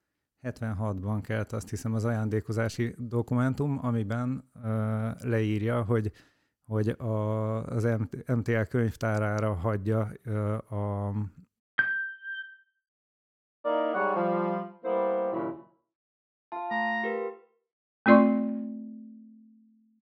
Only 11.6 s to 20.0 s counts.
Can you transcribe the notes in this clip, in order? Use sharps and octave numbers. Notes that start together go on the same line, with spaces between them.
G6
A#3 D#4 E4 A#4 D5
G#2 G3 C#5 F#5
F3 G3
G3 A#3 B3 E4 C5
D#2 A#2 C#3 F#3 E4
F4 F5 A5
A3 A#5
G4 A#4 B4
A3 C4 F4 D5 C6 C#6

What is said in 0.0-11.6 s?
76-ban kelt azt hiszem az ajándékozási dokumentum, amiben uh, leírja, hogy hogy a, az MTL könyvtárára hagyja a,